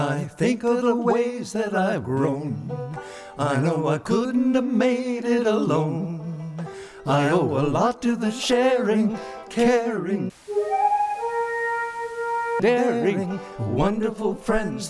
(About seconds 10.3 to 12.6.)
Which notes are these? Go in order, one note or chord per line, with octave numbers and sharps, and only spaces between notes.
G#4
D#5
G5
G#5
G#5
G#5
A#4
A#4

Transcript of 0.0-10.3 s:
I think of the ways that I've grown, I know I couldn't have made it alone. I owe a lot to the sharing, caring,